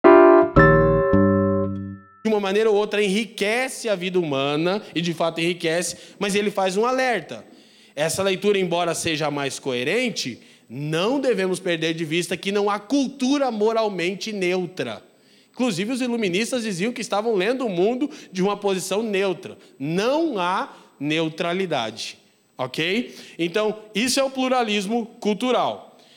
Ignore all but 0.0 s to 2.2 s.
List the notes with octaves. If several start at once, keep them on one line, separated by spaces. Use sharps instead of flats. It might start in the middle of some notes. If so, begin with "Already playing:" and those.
D4 F4 G4 E5 F5 B5
A#1 A#2 D#3 G4 C#5 C6 E6 A6
G2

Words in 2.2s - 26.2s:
uma maneira ou outra, enriquece a vida humana, e de fato enriquece, mas ele faz um alerta. Essa leitura, embora seja mais coerente, não devemos perder de vista que não há cultura moralmente neutra. Inclusive, os iluministas diziam que estavam lendo o mundo de uma posição neutra. Não há neutralidade. Ok? Então, isso é o pluralismo cultural.